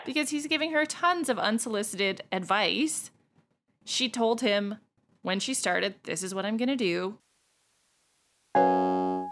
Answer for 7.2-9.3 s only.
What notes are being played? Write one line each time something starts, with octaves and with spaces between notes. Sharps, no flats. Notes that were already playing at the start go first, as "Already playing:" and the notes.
F#2 B4 C#5 F5 G#5